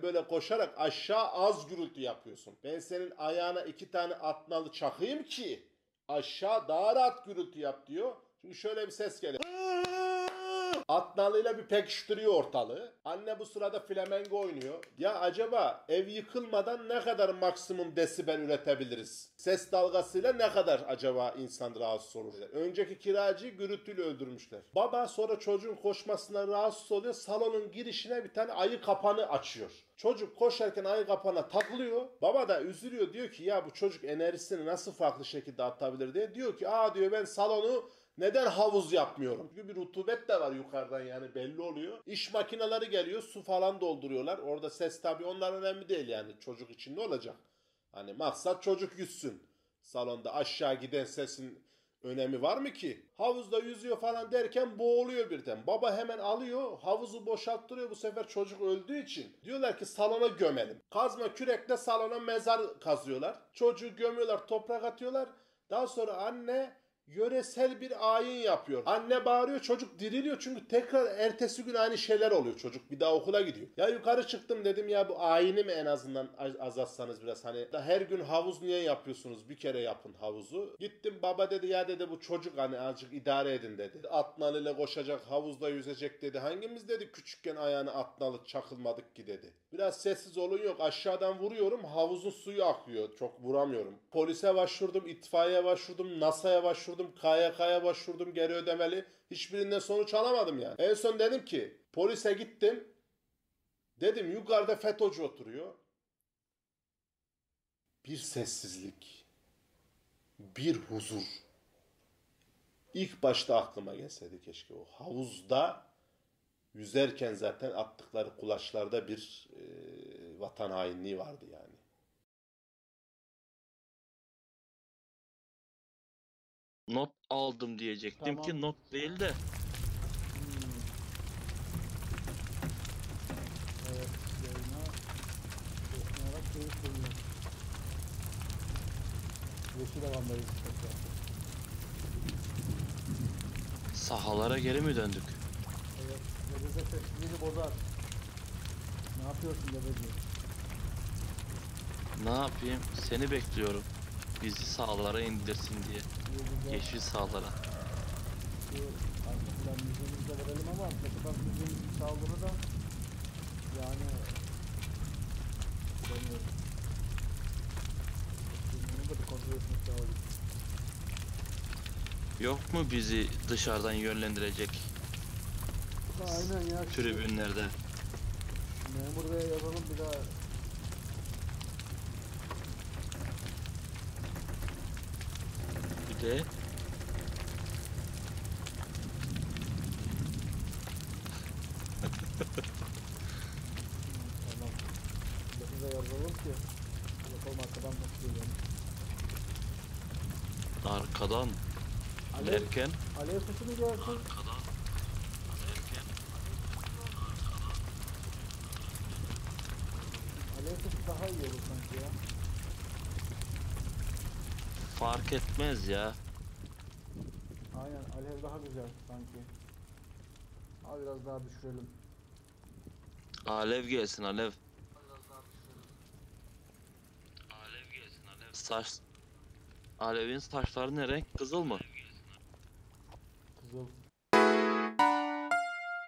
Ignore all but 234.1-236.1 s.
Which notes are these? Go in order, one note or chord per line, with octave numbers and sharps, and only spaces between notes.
A3 E4 F#4 G#4 B4
D4 F#5 A#5 B5
F5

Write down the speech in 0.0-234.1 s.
böyle koşarak aşağı az gürültü yapıyorsun. Ben senin ayağına iki tane atnalı çakayım ki aşağı daha rahat gürültü yap diyor. Çünkü şöyle bir ses geliyor. Atnalıyla bir pekiştiriyor ortalığı. Anne bu sırada flamengo oynuyor. Ya acaba ev yıkılmadan ne kadar maksimum desibel üretebiliriz? Ses dalgasıyla ne kadar acaba insan rahatsız olur? Önceki kiracıyı gürültüyle öldürmüşler. Baba sonra çocuğun koşmasına rahatsız oluyor. Salonun girişine bir tane ayı kapanı açıyor. Çocuk koşarken ayı kapana takılıyor. Baba da üzülüyor diyor ki ya bu çocuk enerjisini nasıl farklı şekilde atabilir diye. Diyor ki aa diyor ben salonu neden havuz yapmıyorum? Çünkü bir rutubet de var yukarıdan yani belli oluyor. İş makineleri geliyor su falan dolduruyorlar. Orada ses tabii onlar önemli değil yani çocuk için ne olacak? Hani maksat çocuk yüzsün. Salonda aşağı giden sesin önemi var mı ki? Havuzda yüzüyor falan derken boğuluyor birden. Baba hemen alıyor havuzu boşalttırıyor bu sefer çocuk öldüğü için. Diyorlar ki salona gömelim. Kazma kürekle salona mezar kazıyorlar. Çocuğu gömüyorlar toprak atıyorlar. Daha sonra anne yöresel bir ayin yapıyor. Anne bağırıyor çocuk diriliyor çünkü tekrar ertesi gün aynı şeyler oluyor. Çocuk bir daha okula gidiyor. Ya yukarı çıktım dedim ya bu ayini mi en azından az- azaltsanız biraz hani da her gün havuz niye yapıyorsunuz? Bir kere yapın havuzu. Gittim baba dedi ya dedi bu çocuk hani azıcık idare edin dedi. Atnalıyla koşacak havuzda yüzecek dedi. Hangimiz dedi küçükken ayağını atnalı çakılmadık ki dedi. Biraz sessiz olun yok aşağıdan vuruyorum havuzun suyu akıyor. Çok vuramıyorum. Polise başvurdum, itfaiyeye başvurdum, NASA'ya başvurdum, KYK'ya başvurdum geri ödemeli. Hiçbirinden sonuç alamadım yani. En son dedim ki polise gittim. Dedim yukarıda FETÖ'cü oturuyor. Bir sessizlik. Bir huzur. İlk başta aklıma gelseydi keşke o havuzda yüzerken zaten attıkları kulaçlarda bir e, vatan hainliği vardı yani. Not aldım diyecektim Tamam. ki not değil de. Evet, yayına dokunarak şeyi koyuyor. Yeşil alandayız tekrar. Sahalara geri mi döndük? Evet, Gebeze sessizliğini bozar. Ne yapıyorsun Gebeze? Ne yapayım? Seni bekliyorum. Bizi sahalara indirsin diye. Yeşil sahalara. şu arka plan müziğimizi de verelim ama ne kadar müziğimizin çaldığını da yani bilemiyorum. Bunu da bir kontrol etmek lazım. Yok mu bizi dışarıdan yönlendirecek Aynen ya. şu tribünlerde? Memur Bey'e yazalım bir daha. Bir de Tamam. Bize yazalım ki. Bakalım arkadan nasıl geliyor. arkadan Alev, derken alev sesi mi gelsin? arkadan derken Alev sesi daha iyi olur sanki ya. Fark etmez ya. Aynen alev daha güzel sanki. Al biraz daha düşürelim. Alev gelsin alev. Alev gelsin alev. Saç Alev'in saçları ne renk? Kızıl mı? Kızıl.